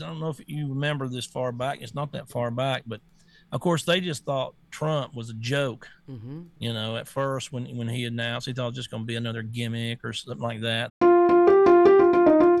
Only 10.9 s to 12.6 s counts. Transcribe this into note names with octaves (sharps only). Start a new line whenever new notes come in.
F4
F4
G4
F4
G4
F4
F4
D#4
F4